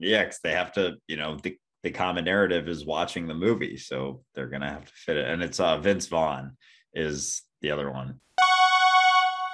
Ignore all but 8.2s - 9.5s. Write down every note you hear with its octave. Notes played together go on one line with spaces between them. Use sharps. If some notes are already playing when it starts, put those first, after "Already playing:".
F#5 C#6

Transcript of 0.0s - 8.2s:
Yeah, because they have to, you know, the, the common narrative is watching the movie, so they're gonna have to fit it. And it's uh Vince Vaughn is the other one.